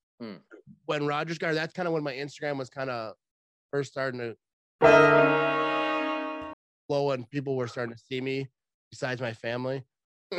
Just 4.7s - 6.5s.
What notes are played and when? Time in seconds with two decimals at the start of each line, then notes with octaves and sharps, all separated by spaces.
4.82 D3 A#4 D#5 E5
5.16 C#4 D#4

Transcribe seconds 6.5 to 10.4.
flow, and people were starting to see me besides my family.